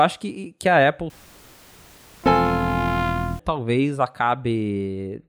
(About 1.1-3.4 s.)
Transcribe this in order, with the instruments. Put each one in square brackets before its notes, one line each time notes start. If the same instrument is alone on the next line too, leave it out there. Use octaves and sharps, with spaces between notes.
[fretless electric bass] E1 F3 C4 [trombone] F4 [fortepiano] A4 G#5